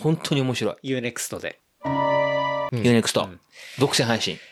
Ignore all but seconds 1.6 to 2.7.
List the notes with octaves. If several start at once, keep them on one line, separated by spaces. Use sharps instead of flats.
C#3 D5 D#5 A#5 B5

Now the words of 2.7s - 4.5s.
U-NEXT。独占配信。